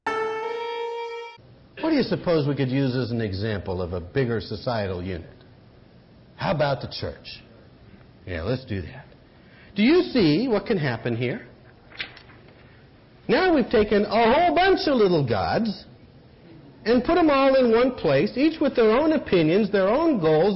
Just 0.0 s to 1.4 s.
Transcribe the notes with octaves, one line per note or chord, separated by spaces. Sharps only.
A4 A5
A#4